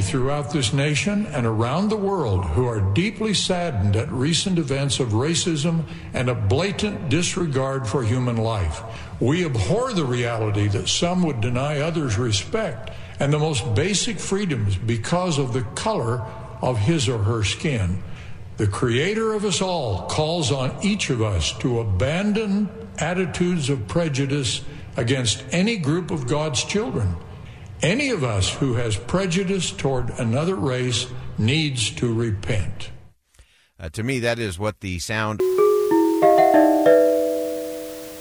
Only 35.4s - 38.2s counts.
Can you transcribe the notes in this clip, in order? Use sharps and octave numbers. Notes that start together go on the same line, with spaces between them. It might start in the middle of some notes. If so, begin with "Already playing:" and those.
Already playing: F#4
G#4
E4
G4 D#5 F5
E5 F#5
D#4 D5 E5
B4 D5 E5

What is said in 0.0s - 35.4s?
throughout this nation and around the world who are deeply saddened at recent events of racism and a blatant disregard for human life. We abhor the reality that some would deny others respect and the most basic freedoms because of the color of his or her skin. The Creator of us all calls on each of us to abandon attitudes of prejudice against any group of God's children. Any of us who has prejudice toward another race needs to repent. Uh, to me, that is what the sound